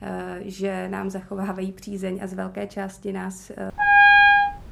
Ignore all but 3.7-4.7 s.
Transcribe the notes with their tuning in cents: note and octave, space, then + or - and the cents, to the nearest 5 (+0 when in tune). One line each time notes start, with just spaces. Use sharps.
G#5 -35